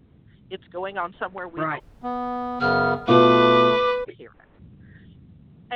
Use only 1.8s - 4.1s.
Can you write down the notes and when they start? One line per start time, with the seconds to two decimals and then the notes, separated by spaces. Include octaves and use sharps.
2.03 B3
2.61 F#2 C#3 B3 F6
3.08 B2 A3 F4 B4 D6